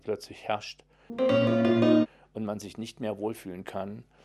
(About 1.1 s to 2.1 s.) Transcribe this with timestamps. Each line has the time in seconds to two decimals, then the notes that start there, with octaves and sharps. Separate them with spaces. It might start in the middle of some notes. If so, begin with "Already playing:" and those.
Already playing: A#3
1.18 C4
1.29 A#2 C#4
1.47 F4
1.64 A#2 F4
1.82 D#4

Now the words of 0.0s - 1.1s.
plötzlich herrscht,